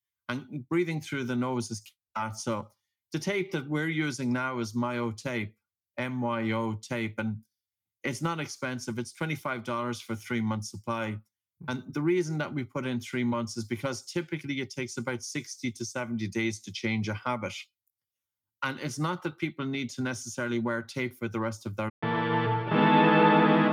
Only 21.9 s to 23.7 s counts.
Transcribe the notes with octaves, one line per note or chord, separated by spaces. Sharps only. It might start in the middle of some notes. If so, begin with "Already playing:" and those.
A#2 E3 A4
D#3 E3 G#3 B3 A4 A5